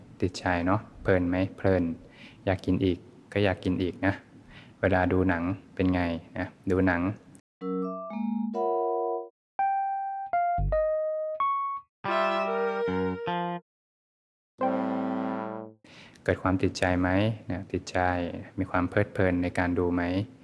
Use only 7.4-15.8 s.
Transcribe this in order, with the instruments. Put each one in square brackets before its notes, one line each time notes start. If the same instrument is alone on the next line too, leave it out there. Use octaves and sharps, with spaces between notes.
[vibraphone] F#3 C#4 A#4 E6
E5 D6
G#3 A#3
F4 A#4 C#5 E5 F#5 B5
[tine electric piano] G5
F5
G1
D#5
C#6
[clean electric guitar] G3 [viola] F4 E5
[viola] A#4
[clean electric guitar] F#2
F3
[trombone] A2 [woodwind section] G3 [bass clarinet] C4 [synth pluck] C5 G5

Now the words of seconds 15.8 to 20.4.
เกิดความติดใจไหมนะติดใจมีความเพลิดเพลินในการดูไหม